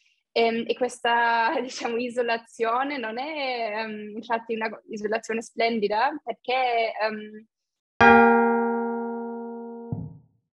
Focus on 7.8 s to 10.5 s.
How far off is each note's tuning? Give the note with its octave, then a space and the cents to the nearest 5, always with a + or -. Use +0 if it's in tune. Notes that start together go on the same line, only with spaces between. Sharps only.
A#3 +0 G4 +0 G#5 -45